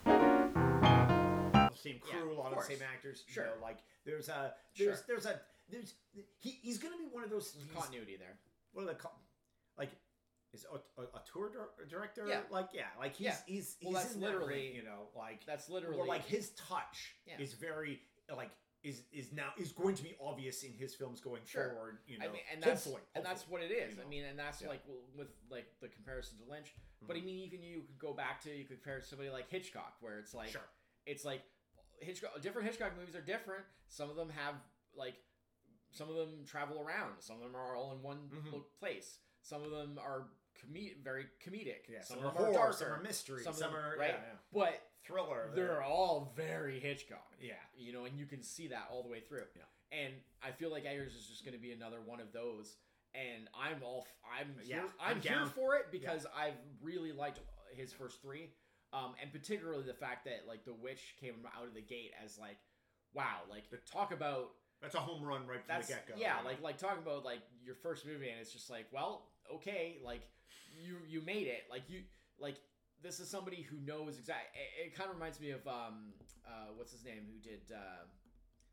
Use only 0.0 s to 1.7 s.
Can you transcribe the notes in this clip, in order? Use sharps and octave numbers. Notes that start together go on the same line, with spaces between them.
A#3 C#4 D#4 F#4 G#4
A#3 C#4 D4 F4 F#4 A#4
E2 C3
F#1 F#2 B2 E3 G#5 G7
F#1 D#4 F4
C#2 G5 E6 F7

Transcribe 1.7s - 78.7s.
the same crew, of a lot of the same actors. Sure. You know, like there's a there's Sure. there's a there's he, he's gonna be one of those he's- Continuity there. what are the? Like is a, a, auteur director? Yeah. Like yeah, like he's Yeah. he's Well, he's that's literally- you know like That's literally like his touch Yeah. is very like is is now is going to be obvious in his films going Sure. forward. You know, I mean, and that's hopefully, and that's what it is. you know. I mean, and that's Yeah. like well, with like the comparison to Lynch. But I mean, even you could go back to you could compare it to somebody like Hitchcock, where it's like Sure. it's like Hitchcock. Different Hitchcock movies are different. Some of them have like some of them travel around. Some of them are all in one Mhm. place. Some of them are com- very comedic. Yeah, some, some, are horror, are some are mystery, Some some, are right. yeah, yeah. But thriller. they're all very Hitchcock. yeah. You know, and you can see that all the way through. Yeah. And I feel like Eggers is just going to be another one of those. And I'm all f- I'm Yeah, here, I'm, I'm here for it because I've really liked his first three, um, and particularly the fact that like the witch came out of the gate as like, wow, like talk about That's a home run right from the get go. yeah, like like talking about like your first movie, and it's just like, well, okay, like you you made it, like you like this is somebody who knows exactly. It, it kind of reminds me of um uh what's his name who did uh